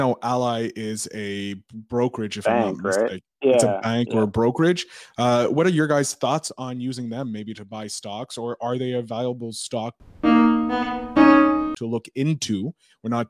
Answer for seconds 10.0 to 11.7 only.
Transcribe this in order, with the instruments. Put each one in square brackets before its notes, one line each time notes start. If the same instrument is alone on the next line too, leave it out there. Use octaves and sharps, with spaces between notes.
[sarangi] A#3 [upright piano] D#4
[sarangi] B3
[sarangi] C#4 [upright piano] D#4